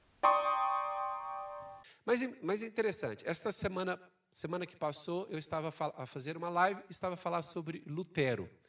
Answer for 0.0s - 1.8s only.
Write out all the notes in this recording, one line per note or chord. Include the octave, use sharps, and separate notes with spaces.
D5 G5 A#5 C6 C#6 D#6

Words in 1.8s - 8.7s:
Mas, mas é interessante, esta semana, semana que passou, eu estava a fazer uma live, estava a falar sobre Lutero,